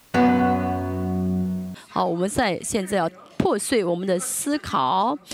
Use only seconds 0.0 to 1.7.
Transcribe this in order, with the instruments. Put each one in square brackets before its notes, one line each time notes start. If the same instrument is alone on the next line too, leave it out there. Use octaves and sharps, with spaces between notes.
[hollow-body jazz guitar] F#2 F#3 B3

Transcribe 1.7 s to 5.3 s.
好，我们在现在要破碎我们的思考，